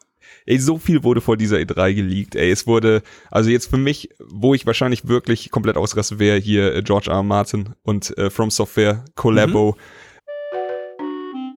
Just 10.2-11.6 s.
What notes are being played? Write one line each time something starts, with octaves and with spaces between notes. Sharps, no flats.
D5
F#4 B4 F#5
B4
D4 F#4
C4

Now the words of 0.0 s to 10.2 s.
ey, so viel wurde vor dieser E3 geleakt. Ey, es wurde, also jetzt für mich, wo ich wahrscheinlich wirklich komplett ausraste, wäre hier äh, George R. R. Martin und äh, From Software Collabo.